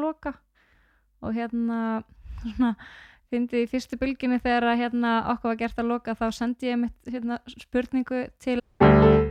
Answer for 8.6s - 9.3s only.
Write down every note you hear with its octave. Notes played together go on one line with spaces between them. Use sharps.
D2 D3 G3 G4
A4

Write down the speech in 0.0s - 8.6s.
loka. Og hérna svona fyndið í fyrstu bylginni þegar að hérna okkur var gert að loka þá sendi ég mitt hérna, spurningu til